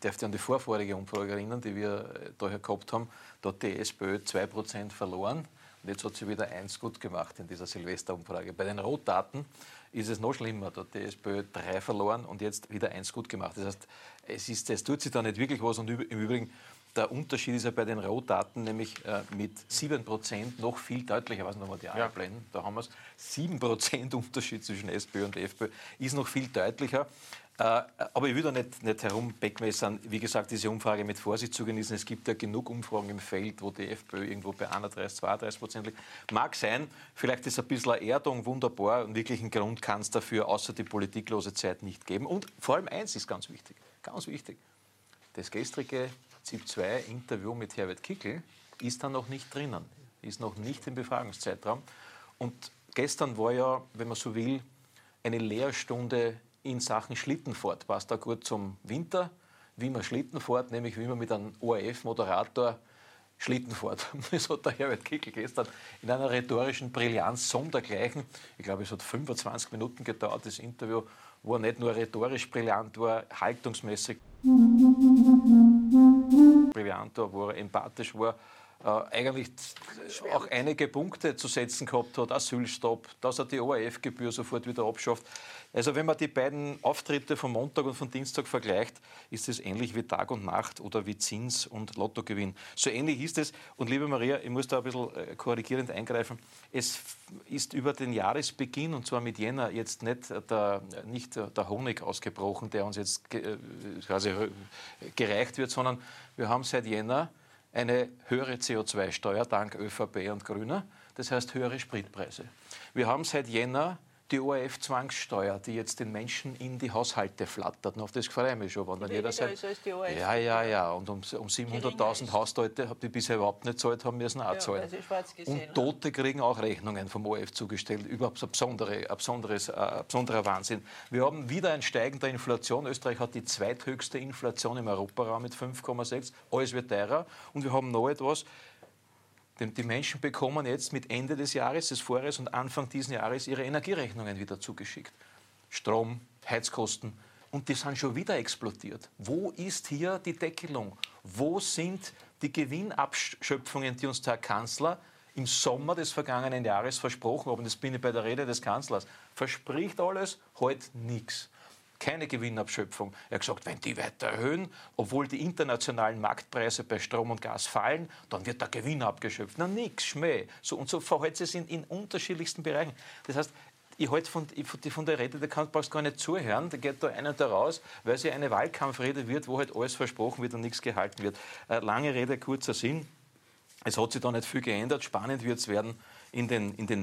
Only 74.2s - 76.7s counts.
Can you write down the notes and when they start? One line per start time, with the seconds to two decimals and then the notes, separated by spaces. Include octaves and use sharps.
74.44 C4
74.56 A#3
74.79 C4
75.01 C4
75.16 A#3
75.24 C4
75.46 A#3
75.91 C4
76.31 C4
76.37 D4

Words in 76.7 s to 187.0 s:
brillant war, wo er empathisch war, eigentlich auch einige Punkte zu setzen gehabt hat, Asylstopp, dass er die ORF-Gebühr sofort wieder abschafft. Also wenn man die beiden Auftritte von Montag und von Dienstag vergleicht, ist es ähnlich wie Tag und Nacht oder wie Zins und Lottogewinn. So ähnlich ist es. Und liebe Maria, ich muss da ein bisschen äh, korrigierend eingreifen. Es ist über den Jahresbeginn, und zwar mit Jänner, jetzt nicht der, nicht der Honig ausgebrochen, der uns jetzt äh, quasi gereicht wird, sondern wir haben seit Jänner eine höhere CO2-Steuer dank ÖVP und Grüner, das heißt höhere Spritpreise. Wir haben seit Jänner die ORF-Zwangssteuer, die jetzt den Menschen in die Haushalte flattert. Und auf das freue ich mich schon. Wenn dann jeder sagt, ja, ja, ja. Und um, um 700.000 Haushalte, die bisher überhaupt nicht zahlt haben, müssen auch ja, zahlen. Und Tote kriegen auch Rechnungen vom ORF zugestellt. Überhaupt ein, besondere, ein, besonderes, ein besonderer Wahnsinn. Wir haben wieder ein Steigen der Inflation. Österreich hat die zweithöchste Inflation im Europaraum mit 5,6. Alles wird teurer. Und wir haben noch etwas. Die Menschen bekommen jetzt mit Ende des Jahres, des Vorjahres und Anfang dieses Jahres ihre Energierechnungen wieder zugeschickt. Strom, Heizkosten. Und die sind schon wieder explodiert. Wo ist hier die Deckelung? Wo sind die Gewinnabschöpfungen, die uns der Herr Kanzler im Sommer des vergangenen Jahres versprochen haben, das bin ich bei der Rede des Kanzlers, verspricht alles, halt nichts keine Gewinnabschöpfung. Er hat gesagt, wenn die weiter erhöhen, obwohl die internationalen Marktpreise bei Strom und Gas fallen, dann wird der Gewinn abgeschöpft. Na nix, Schmäh. So, und so verhält es in, in unterschiedlichsten Bereichen. Das heißt, ich halte von, von der Rede, da kannst du gar nicht zuhören, da geht da einer da raus, weil sie eine Wahlkampfrede wird, wo halt alles versprochen wird und nichts gehalten wird. Äh, lange Rede, kurzer Sinn. Es hat sich da nicht viel geändert. Spannend wird es werden in den, in den